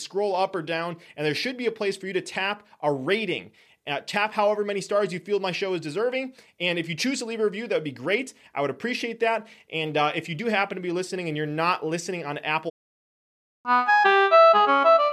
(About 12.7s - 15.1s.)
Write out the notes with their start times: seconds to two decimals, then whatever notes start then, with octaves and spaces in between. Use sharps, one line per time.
13.68 B3
13.88 G#5
14.05 G4
14.32 E5
14.54 G#4
14.67 C#4
14.84 E5
14.99 D5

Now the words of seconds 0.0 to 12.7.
scroll up or down, and there should be a place for you to tap a rating. Uh, tap however many stars you feel my show is deserving. And if you choose to leave a review, that would be great. I would appreciate that. And uh, if you do happen to be listening and you're not listening on Apple